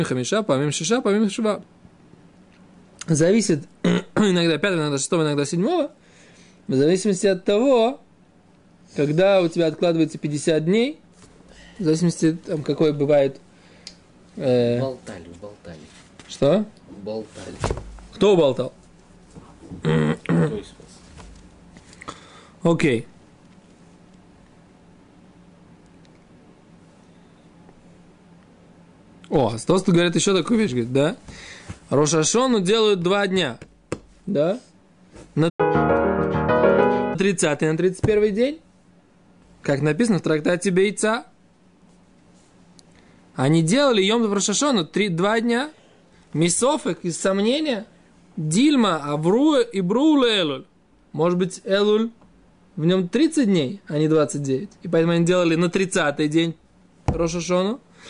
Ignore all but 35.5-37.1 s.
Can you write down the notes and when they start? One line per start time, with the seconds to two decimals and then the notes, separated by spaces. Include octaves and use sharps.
35.59 D#3 G#4 B4
35.75 D#2
35.89 D#2 A#4 C#5
36.03 G3
36.18 D#3
36.34 D#2
36.49 D#2 B4 D#5
36.63 G3 A#4 C#5
36.78 B2 G#4 B4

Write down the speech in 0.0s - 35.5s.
Хамиша, помим Шиша, помим Шива. Зависит иногда пятого, иногда шестого, иногда седьмого. В зависимости от того, когда у тебя откладывается 50 дней, в зависимости, там, какой бывает... э, Болтали, болтали, что? болтали. Кто есть, Окей. О, Стос тут говорит еще такую вещь, говорит, да? Рошашону делают два дня, да? На